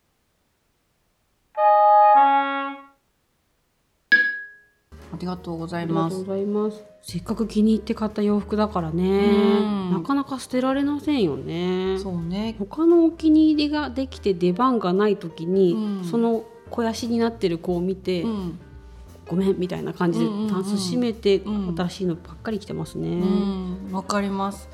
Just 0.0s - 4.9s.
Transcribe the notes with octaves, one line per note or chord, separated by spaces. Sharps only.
D#5 G#5
C#4
G#6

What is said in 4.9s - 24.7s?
ありがとうございますせっかく気に入って買った洋服だからねうん、なかなか捨てられませんよね。そうね他のお気に入りができて出番がない時に、うんその肥やしになってる子を見て、うんごめんみたいな感じでタンス閉めて、うん新しいのばっかり着てますね。うん、わかります。